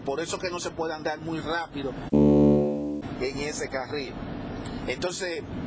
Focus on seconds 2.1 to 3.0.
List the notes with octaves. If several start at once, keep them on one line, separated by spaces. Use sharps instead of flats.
D2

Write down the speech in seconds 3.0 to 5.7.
en ese carril. Entonces,